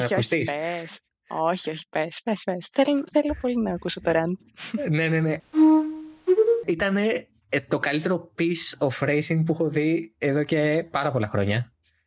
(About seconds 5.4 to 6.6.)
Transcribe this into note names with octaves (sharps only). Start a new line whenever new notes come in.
D#4
F#4
A4
A#4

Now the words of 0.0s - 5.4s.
όχι, όχι, ακουστείς; πες. Όχι, όχι, πες, πες, πες. Θέλω, θέλω πολύ να ακούσω το rant. ναι, ναι, ναι.